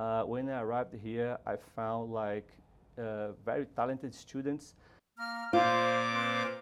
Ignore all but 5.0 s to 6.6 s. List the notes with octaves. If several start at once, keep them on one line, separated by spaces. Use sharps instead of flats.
A#3 A#5 F6
A#2 F4 C5 D6
C4 B4 C5